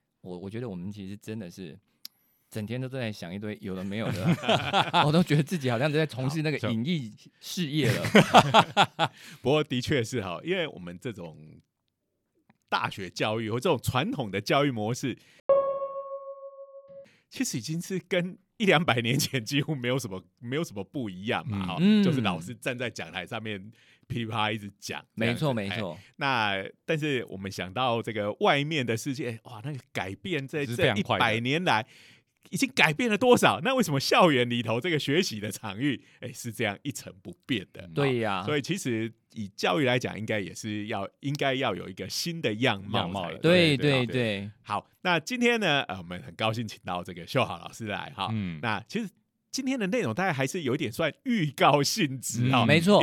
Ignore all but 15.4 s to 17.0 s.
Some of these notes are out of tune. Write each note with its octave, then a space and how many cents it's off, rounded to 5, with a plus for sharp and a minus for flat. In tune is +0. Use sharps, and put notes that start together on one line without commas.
C#5 -15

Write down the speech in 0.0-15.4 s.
我我觉得我们其实真的是整天都在想一堆有的没有的，我都觉得自己好像在从事那个好演艺事业了。不过的确是哈，因为我们这种大学教育或这种传统的教育模式，